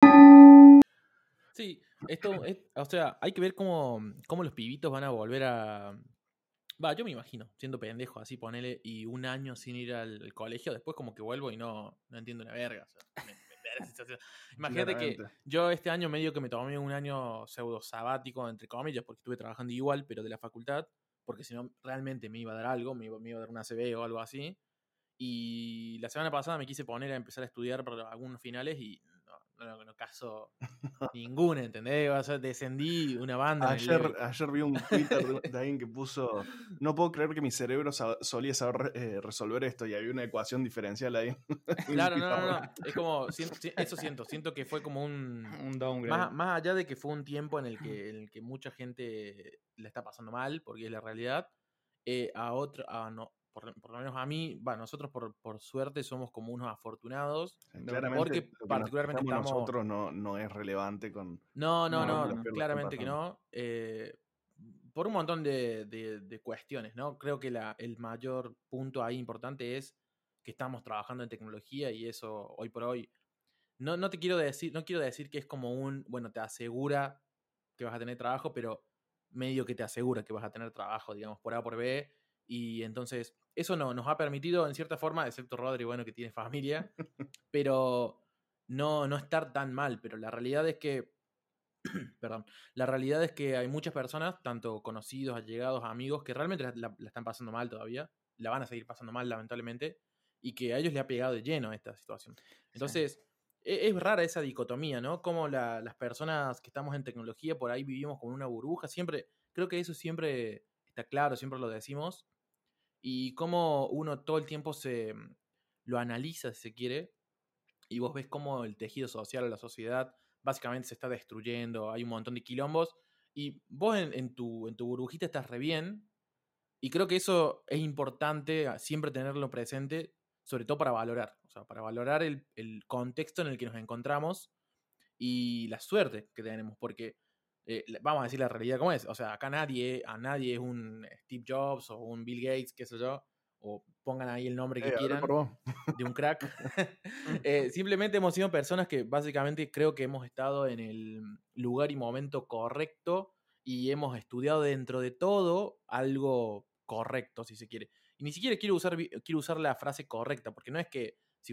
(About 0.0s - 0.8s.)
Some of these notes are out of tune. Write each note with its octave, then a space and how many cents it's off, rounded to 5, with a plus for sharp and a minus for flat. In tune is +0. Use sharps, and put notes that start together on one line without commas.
C#4 +25 A5 +0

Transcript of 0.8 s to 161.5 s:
Sí, esto, es, o sea, hay que ver cómo, cómo los pibitos van a volver a... Va, yo me imagino, siendo pendejo, así ponele, y un año sin ir al, colegio, después como que vuelvo y no, no entiendo una verga. O sea, Imagínate que yo este año medio que me tomé un año pseudo sabático, entre comillas, porque estuve trabajando igual, pero de la facultad, porque si no realmente me iba a dar algo, me iba, me iba a dar una CB o algo así. Y la semana pasada me quise poner a empezar a estudiar para algunos finales y no, no, caso ninguna, ¿entendés? O sea, descendí una banda. Ayer, ayer vi un Twitter de, alguien que puso: No puedo creer que mi cerebro solía saber eh, resolver esto y había una ecuación diferencial ahí. Claro, no, no, no. Es como, eso siento, siento que fue como un, un downgrade. Más, más, allá de que fue un tiempo en el que, en el que mucha gente le está pasando mal, porque es la realidad. Eh, a otro, a, no, por, lo menos a mí, bueno, nosotros por, por suerte somos como unos afortunados. claramente, porque particularmente estamos... nosotros no, no es relevante con... No, no, no, claramente que no. Eh, por un montón de, de, cuestiones, ¿no? Creo que la, el mayor punto ahí importante es que estamos trabajando en tecnología y eso hoy por hoy... No, no te quiero decir, no quiero decir que es como un, bueno, te asegura que vas a tener trabajo, pero medio que te asegura que vas a tener trabajo, digamos, por A por B y entonces, eso no, nos ha permitido, en cierta forma, excepto Rodri, bueno, que tiene familia, pero no, no estar tan mal. Pero la realidad es que, perdón, la realidad es que hay muchas personas, tanto conocidos, allegados, amigos, que realmente la, están pasando mal todavía, la van a seguir pasando mal, lamentablemente, y que a ellos le ha pegado de lleno esta situación. Entonces, e, es, rara esa dicotomía, ¿no? Como las personas que estamos en tecnología por ahí vivimos con una burbuja, siempre, creo que eso siempre está claro, siempre lo decimos, y cómo uno todo el tiempo se mm, lo analiza, si se quiere, y vos ves cómo el tejido social o la sociedad básicamente se está destruyendo, hay un montón de quilombos, y vos en, tu, en tu burbujita estás re bien, y creo que eso es importante ah, siempre tenerlo presente, sobre todo para valorar, o sea, para valorar el, el contexto en el que nos encontramos y la suerte que tenemos, porque eh, vamos a decir la realidad como es. O sea, acá nadie, a nadie es un Steve Jobs o un Bill Gates, qué sé yo, o pongan ahí el nombre que eh, quieran de un crack. Eh, simplemente hemos sido personas que básicamente creo que hemos estado en el lugar y momento correcto y hemos estudiado dentro de todo algo correcto, si se quiere. Y ni siquiera quiero usar, quiero usar la frase correcta, porque no es que si